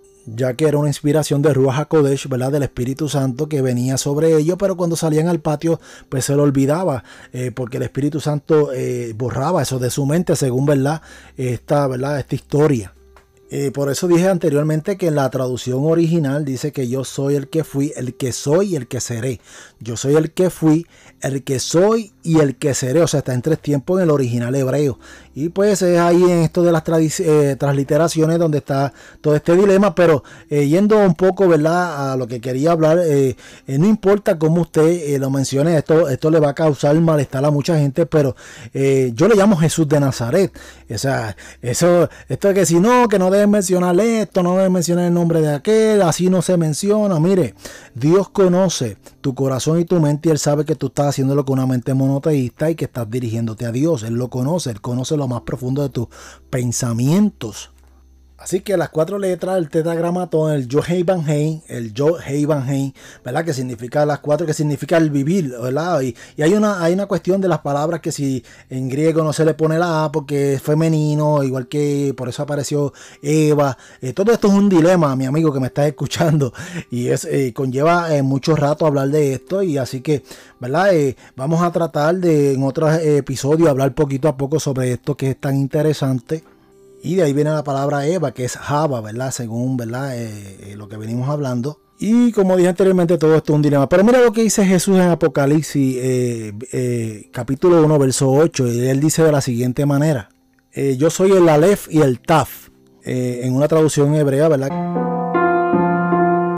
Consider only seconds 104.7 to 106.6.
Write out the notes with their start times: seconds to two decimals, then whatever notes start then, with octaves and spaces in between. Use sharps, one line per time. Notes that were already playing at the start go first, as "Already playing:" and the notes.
Already playing: F3
104.95 B3
105.34 F4
105.73 F3
106.12 F4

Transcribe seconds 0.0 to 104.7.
ya que era una inspiración de Ruach HaKodesh, ¿verdad? Del Espíritu Santo que venía sobre ellos, pero cuando salían al patio, pues se lo olvidaba, eh, porque el Espíritu Santo eh, borraba eso de su mente, según, ¿verdad? Esta, ¿verdad? Esta historia. Eh, por eso dije anteriormente que en la traducción original dice que yo soy el que fui, el que soy y el que seré. Yo soy el que fui, el que soy y el que seré. O sea, está en tres tiempos en el original hebreo. Y pues es ahí en esto de las eh, transliteraciones donde está todo este dilema. Pero eh, yendo un poco, ¿verdad? A lo que quería hablar, eh, eh no importa cómo usted lo mencione, esto, esto le va a causar malestar a mucha gente. Pero yo le llamo Jesús de Nazaret. O sea, eso, esto que si no, que no debe mencionar esto, no deben mencionar el nombre de aquel, así no se menciona. Mire, Dios conoce tu corazón y tu mente y Él sabe que tú estás haciéndolo con una mente monoteísta y que estás dirigiéndote a Dios. Él lo conoce, Él conoce lo más profundo de tus pensamientos. Así que las cuatro letras del tetragramatón, el Yo Van Hein, el Yo Van Hein, ¿verdad? Que significa las cuatro, que significa el vivir, ¿verdad? Y, hay, una, hay una cuestión de las palabras que si en griego no se le pone la A porque es femenino, igual que por eso apareció Eva. Eh, todo esto es un dilema, mi amigo que me está escuchando, y es eh, conlleva eh, mucho rato hablar de esto, y así que, ¿verdad? Vamos a tratar de en otros episodios hablar poquito a poco sobre esto que es tan interesante. Y de ahí viene la palabra Eva, que es Java, ¿verdad? Según, ¿verdad? Eh, eh, lo que venimos hablando. Y como dije anteriormente, todo esto es un dilema. Pero mira lo que dice Jesús en Apocalipsis, eh, capítulo 1, verso 8. Y él dice de la siguiente manera. Yo soy el Aleph y el Taf. en una traducción hebrea, ¿verdad?